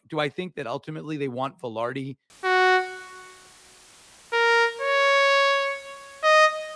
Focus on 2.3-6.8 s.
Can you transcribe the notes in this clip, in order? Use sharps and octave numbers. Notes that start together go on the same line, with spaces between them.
F#4
A#4
C#5
D#5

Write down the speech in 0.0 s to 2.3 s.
do i think that ultimately they want Vilardi